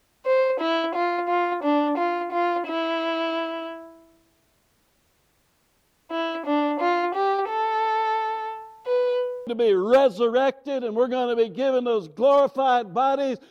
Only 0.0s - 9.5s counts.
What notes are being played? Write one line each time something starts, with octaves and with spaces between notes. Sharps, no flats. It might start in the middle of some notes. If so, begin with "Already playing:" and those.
C5
E4
F4
F4
D4
F4
F4
E4
E4
D4
F4
G4
A4
B4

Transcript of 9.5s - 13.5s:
to be resurrected and we're going to be given those glorified bodies.